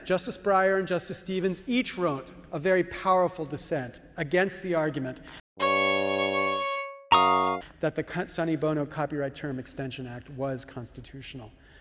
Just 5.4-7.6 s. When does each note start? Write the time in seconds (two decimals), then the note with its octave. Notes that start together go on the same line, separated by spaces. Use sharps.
5.60 G2 C#5 C#6
7.12 F#2 F5 A#5 C#6 D#6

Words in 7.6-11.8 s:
that the Sonny Bono Copyright Term Extension Act was constitutional.